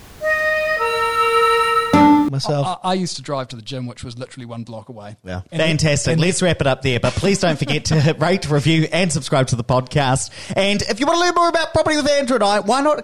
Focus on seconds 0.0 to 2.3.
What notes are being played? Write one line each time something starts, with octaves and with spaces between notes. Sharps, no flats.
D#5
A#4 E6
D4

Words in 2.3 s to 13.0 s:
myself. I, I used to drive to the gym, which was literally one block away. Yeah. And- Fantastic. Let's wrap it up there. But please don't forget to rate, review, and subscribe to the podcast. And if you want to learn more about property with Andrew and I, why not